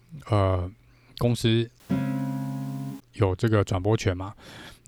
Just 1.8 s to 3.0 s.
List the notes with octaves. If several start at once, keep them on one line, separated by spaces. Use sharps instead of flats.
C#3 G#3 C4 C#4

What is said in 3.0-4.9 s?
有这个转播权嘛？